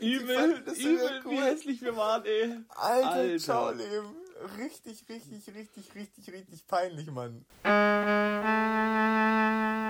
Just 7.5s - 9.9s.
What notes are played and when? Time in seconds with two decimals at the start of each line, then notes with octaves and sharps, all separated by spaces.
7.65 G#3
8.05 G#3
8.44 A3